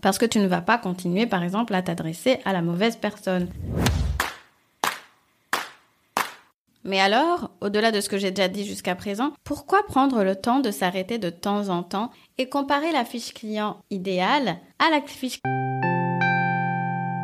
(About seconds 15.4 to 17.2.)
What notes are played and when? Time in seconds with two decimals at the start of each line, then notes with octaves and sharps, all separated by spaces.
15.45 C3 G5
15.83 F3 A5
16.21 G5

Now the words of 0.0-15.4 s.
Parce que tu ne vas pas continuer, par exemple, à t'adresser à la mauvaise personne. Mais alors, au-delà de ce que j'ai déjà dit jusqu'à présent, pourquoi prendre le temps de s'arrêter de temps en temps et comparer la fiche client idéale à la fiche